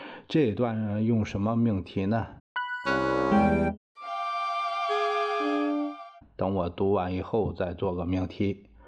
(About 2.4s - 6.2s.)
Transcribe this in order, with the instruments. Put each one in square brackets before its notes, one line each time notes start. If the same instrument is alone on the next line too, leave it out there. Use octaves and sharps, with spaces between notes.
[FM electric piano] B5 F#6
[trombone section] C2 [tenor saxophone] C#4
[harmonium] E2 G3 G5 [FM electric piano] G#3
[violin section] F5 G5 [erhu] D6
[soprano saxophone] G#4
[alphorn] D4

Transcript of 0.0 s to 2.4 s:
这一段用什么命题呢？